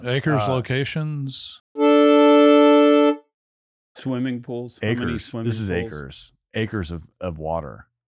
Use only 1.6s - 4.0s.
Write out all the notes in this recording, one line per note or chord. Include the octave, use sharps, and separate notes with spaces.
D4 A4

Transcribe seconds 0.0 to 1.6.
Acres, Uh, locations.